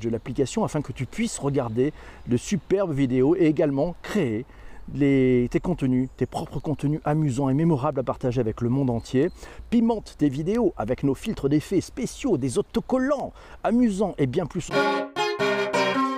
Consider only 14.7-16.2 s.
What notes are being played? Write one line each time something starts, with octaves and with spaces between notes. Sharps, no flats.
F3 G3 C#4
F4 G#4
C3 G3
C3 F#3 A#4
C4